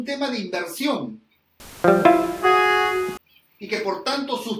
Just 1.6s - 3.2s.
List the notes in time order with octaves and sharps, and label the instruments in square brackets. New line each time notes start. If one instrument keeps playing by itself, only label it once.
[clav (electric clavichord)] F3 G3
E4 F4 E5
[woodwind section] F#4 G#4